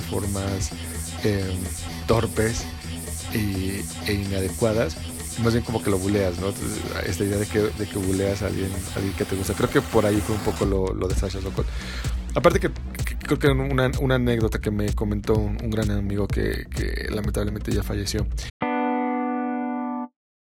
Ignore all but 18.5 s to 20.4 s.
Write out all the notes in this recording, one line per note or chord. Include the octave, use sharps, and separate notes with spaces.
B3 D4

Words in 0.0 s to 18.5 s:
formas em, torpes y, e inadecuadas más bien como que lo buleas, ¿no? Esta idea de que, de que buleas a alguien, a alguien que te gusta. Creo que por ahí fue un poco lo, lo de Sasha Sokol. Aparte que, creo que una, una, anécdota que me comentó un, gran amigo que, que, lamentablemente ya falleció.